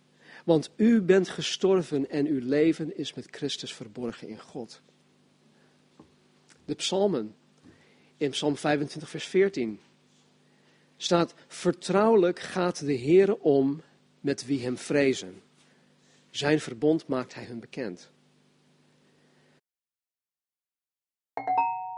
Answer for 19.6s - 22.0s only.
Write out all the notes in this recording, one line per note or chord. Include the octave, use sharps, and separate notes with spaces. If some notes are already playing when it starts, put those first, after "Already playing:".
G5
F#5
A#5